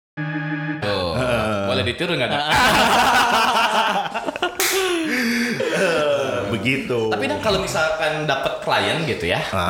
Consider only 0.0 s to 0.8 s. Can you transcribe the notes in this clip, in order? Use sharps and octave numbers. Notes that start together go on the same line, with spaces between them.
D#3 D4 G#5